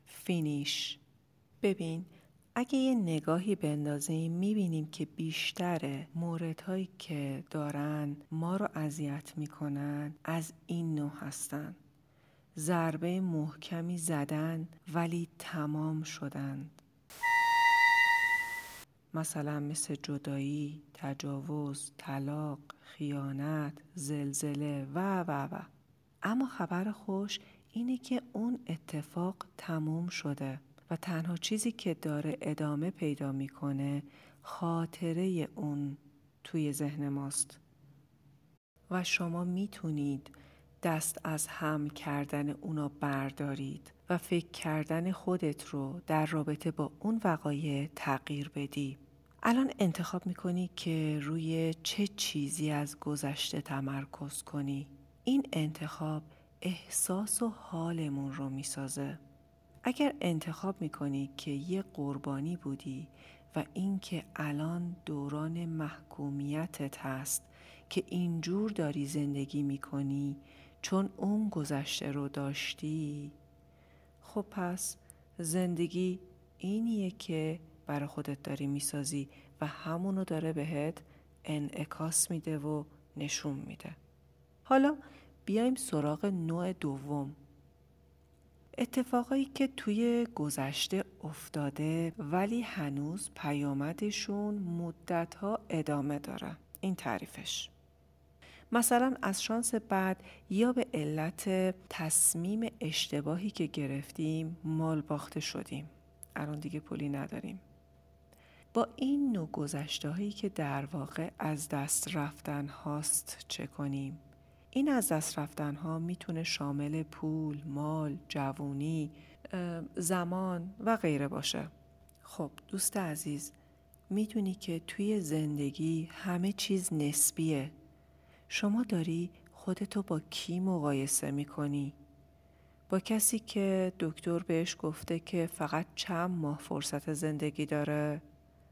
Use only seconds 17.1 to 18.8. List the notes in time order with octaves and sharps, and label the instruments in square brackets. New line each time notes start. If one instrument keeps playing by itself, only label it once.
[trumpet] A#5 [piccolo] B6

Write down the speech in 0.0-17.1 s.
فینیش. ببین اگه یه نگاهی بندازیم می‌بینیم که بیشتر موردهایی که دارن ما رو اذیت می‌کنن از این نوع هستن. ضربه محکمی زدن ولی تمام شدند.